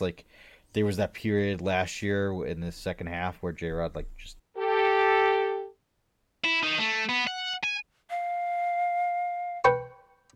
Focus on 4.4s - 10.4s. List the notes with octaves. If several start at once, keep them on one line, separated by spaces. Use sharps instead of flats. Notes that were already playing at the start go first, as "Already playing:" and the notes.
G4 A4
E4
D#3
A3
B3
F#5
G#5
F5
B4 G5 C#6